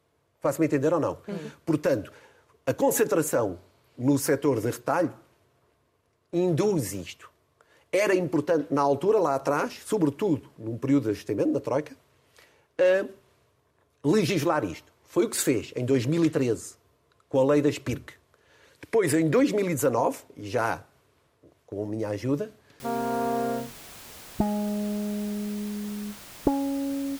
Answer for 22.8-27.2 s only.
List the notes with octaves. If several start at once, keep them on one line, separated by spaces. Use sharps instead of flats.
C3 A#3
G#3
C#4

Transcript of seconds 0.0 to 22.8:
Faço-me entender ou não? Uhum. Portanto, a concentração no setor de retalho induz isto. Era importante na altura, lá atrás, sobretudo num período de ajustamento, na Troika, legislar isto. Foi o que se fez em 2013, com a lei da SPIRC. Depois, em 2019, e já com a minha ajuda,